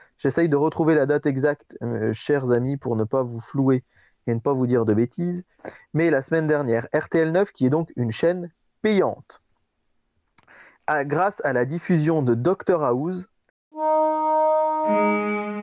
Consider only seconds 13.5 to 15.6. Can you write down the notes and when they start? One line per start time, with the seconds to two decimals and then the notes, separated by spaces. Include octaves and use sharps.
13.74 D#4
14.86 G#3